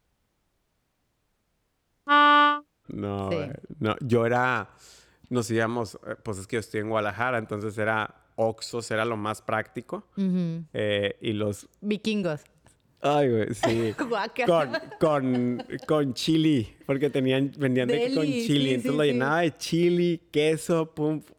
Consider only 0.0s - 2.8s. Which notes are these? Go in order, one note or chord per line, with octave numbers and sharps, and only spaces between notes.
D4